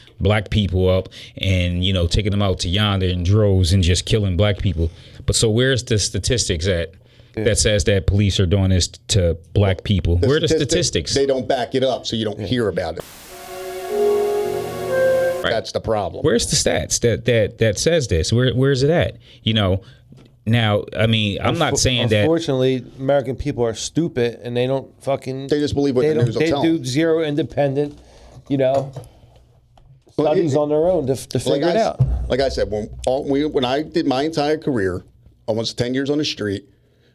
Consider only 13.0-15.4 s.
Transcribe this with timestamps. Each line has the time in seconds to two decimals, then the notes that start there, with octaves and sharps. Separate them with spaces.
13.24 F#4 C#5 F5
13.88 G#2 A#3 G#4
14.42 E2 A#2
14.88 C5